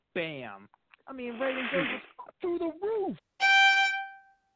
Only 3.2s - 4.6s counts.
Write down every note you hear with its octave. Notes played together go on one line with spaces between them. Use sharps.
G5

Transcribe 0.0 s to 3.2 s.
Bam! I mean, ratings are just through the roof.